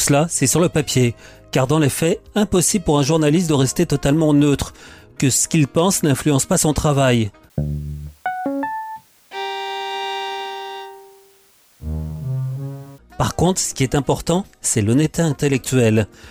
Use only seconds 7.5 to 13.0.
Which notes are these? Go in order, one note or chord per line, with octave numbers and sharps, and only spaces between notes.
D2
F#5
C#4
A5
G4 A#5
D#2
C3
C#3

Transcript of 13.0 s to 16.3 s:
Par contre, ce qui est important, c'est l'honnêteté intellectuelle.